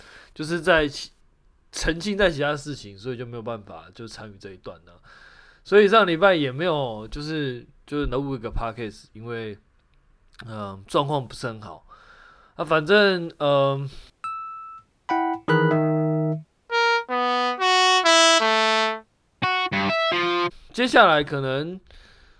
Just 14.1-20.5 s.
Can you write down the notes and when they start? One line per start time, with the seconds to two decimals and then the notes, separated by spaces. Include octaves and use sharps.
14.24 E6
15.09 E4 F#5 G5 B5
15.48 D#3 E3 G#4 A#4 B5 F#6
15.71 D#3 E5
16.71 A#4
17.10 B3
17.60 F#4
18.05 E4
18.41 A3
19.43 F#4
19.73 G2
19.90 E5
20.12 F3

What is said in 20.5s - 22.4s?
接下来可能